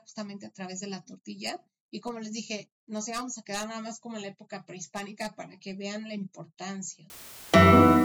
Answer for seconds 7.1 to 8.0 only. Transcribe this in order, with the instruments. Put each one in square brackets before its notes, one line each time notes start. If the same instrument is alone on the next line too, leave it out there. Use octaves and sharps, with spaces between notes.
[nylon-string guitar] F#2 G4 E5 [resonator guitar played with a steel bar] E3
[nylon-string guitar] B3 C#4 D#4